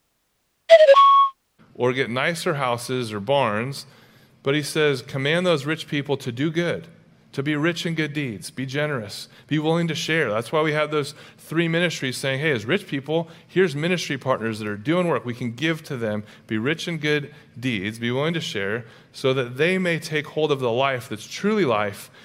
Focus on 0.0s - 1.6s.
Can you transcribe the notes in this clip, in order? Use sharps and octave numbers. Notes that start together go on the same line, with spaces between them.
E5
D#5
C#5
C#6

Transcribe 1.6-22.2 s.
or get nicer houses or barns, but he says, command those rich people to do good, to be rich in good deeds, be generous, be willing to share. That's why we have those three ministries saying, hey, as rich people, here's ministry partners that are doing work. We can give to them, be rich in good deeds, be willing to share, so that they may take hold of the life that's truly life.